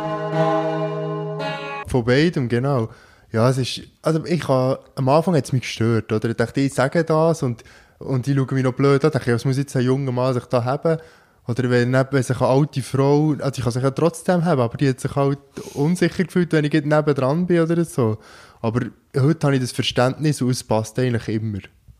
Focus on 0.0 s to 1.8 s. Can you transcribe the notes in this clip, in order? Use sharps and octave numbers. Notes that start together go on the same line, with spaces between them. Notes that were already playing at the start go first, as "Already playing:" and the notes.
Already playing: D#3 G#3
D#3 G#3
G#3 C#4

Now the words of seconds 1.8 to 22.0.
von beidem, genau. Ja, es ist, also ich habe, am Anfang hat es mich gestört, oder? Ich dachte, ich sage das und, und die schauen mich noch blöd an, dachte ich, was muss jetzt ein junger Mann sich da haben? Oder wenn, wenn sich eine alte Frau, also ich kann sich ja trotzdem haben, aber die hat sich halt unsicher gefühlt, wenn ich gerade nebendran bin oder so. Aber heute habe ich das Verständnis und es passt eigentlich immer.